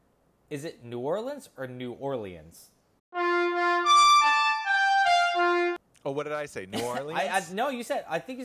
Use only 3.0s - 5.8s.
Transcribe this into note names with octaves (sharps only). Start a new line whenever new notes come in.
F4
F4
D6
A5
G5
F5
F4